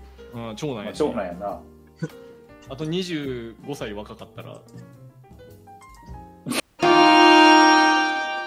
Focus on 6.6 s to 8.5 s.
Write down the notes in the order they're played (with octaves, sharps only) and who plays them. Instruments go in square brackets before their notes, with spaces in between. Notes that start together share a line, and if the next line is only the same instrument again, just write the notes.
[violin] D#4 F6 [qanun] F4 [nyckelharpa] G5 D6